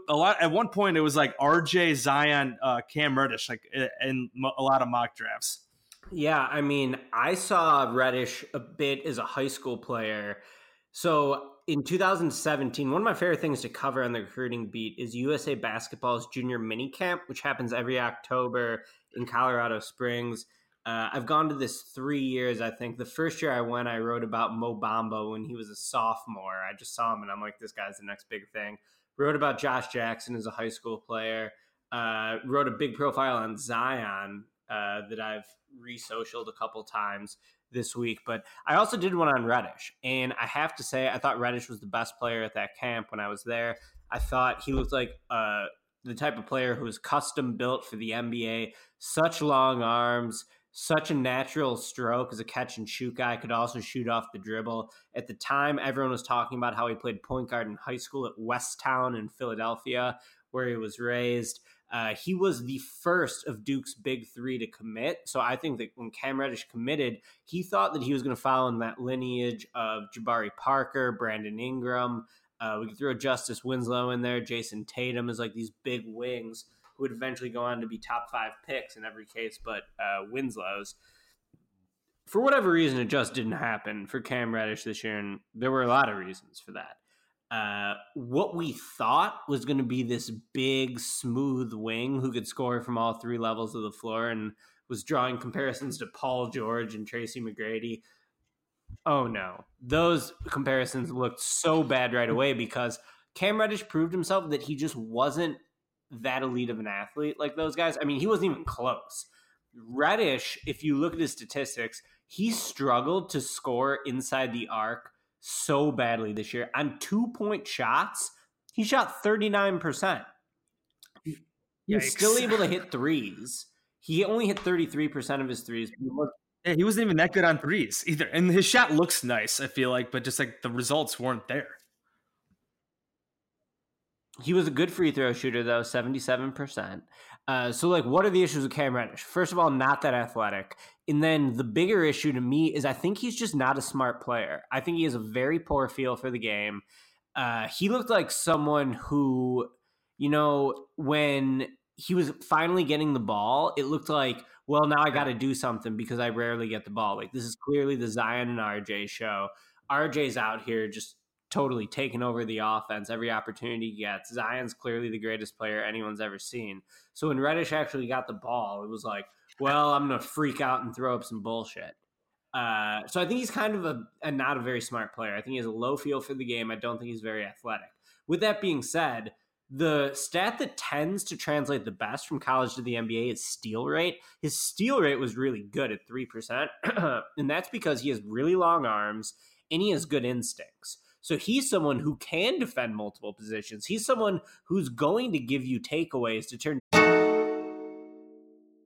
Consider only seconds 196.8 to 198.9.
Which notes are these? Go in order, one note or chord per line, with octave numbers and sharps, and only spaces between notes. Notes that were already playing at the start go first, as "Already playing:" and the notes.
A3 D#4 F#4 A4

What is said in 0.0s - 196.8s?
a lot at one point. It was like RJ Zion, uh, Cam Reddish, like in a lot of mock drafts. Yeah, I mean, I saw Reddish a bit as a high school player. So in 2017, one of my favorite things to cover on the recruiting beat is USA Basketball's junior mini camp, which happens every October in Colorado Springs. Uh, I've gone to this three years, I think. The first year I went, I wrote about Mo Bamba when he was a sophomore. I just saw him and I'm like, this guy's the next big thing. Wrote about Josh Jackson as a high school player. Uh, wrote a big profile on Zion uh, that I've re-socialed a couple times this week. But I also did one on Reddish, and I have to say, I thought Reddish was the best player at that camp when I was there. I thought he looked like uh, the type of player who was custom built for the NBA. Such long arms, such a natural stroke as a catch and shoot guy. Could also shoot off the dribble. At the time, everyone was talking about how he played point guard in high school at Westtown in Philadelphia, where he was raised. Uh, he was the first of Duke's big three to commit. So I think that when Cam Reddish committed, he thought that he was going to follow in that lineage of Jabari Parker, Brandon Ingram. Uh, we could throw Justice Winslow in there. Jayson Tatum is like these big wings who would eventually go on to be top five picks in every case, but uh, Winslow's. For whatever reason, it just didn't happen for Cam Reddish this year, and there were a lot of reasons for that uh, what we thought was going to be this big, smooth wing who could score from all three levels of the floor and was drawing comparisons to Paul George and Tracy McGrady. Oh no, those comparisons looked so bad right away because Cam Reddish proved himself that he just wasn't that elite of an athlete like those guys. I mean, he wasn't even close. Reddish, if you look at his statistics, he struggled to score inside the arc so badly this year. On two point shots, he shot 39%. He's still able to hit threes. He only hit 33% of his threes. Yeah, he wasn't even that good on threes either. And his shot looks nice, I feel like, but just like the results weren't there. He was a good free throw shooter, though, 77%. Uh, so, like, what are the issues with Cam Reddish? First of all, not that athletic. And then the bigger issue to me is I think he's just not a smart player. I think he has a very poor feel for the game. Uh, he looked like someone who, you know, when he was finally getting the ball, it looked like, well, now I got to do something because I rarely get the ball. Like, this is clearly the Zion and RJ show. RJ's out here just totally taken over the offense every opportunity he gets. Zion's clearly the greatest player anyone's ever seen. So when Reddish actually got the ball, it was like, well, I'm going to freak out and throw up some bullshit. Uh, so I think he's kind of a, a, not a very smart player. I think he has a low feel for the game. I don't think he's very athletic. With that being said, the stat that tends to translate the best from college to the NBA is steal rate. His steal rate was really good at 3%. and that's because he has really long arms and he has good instincts. So he's someone who can defend multiple positions. He's someone who's going to give you takeaways to turn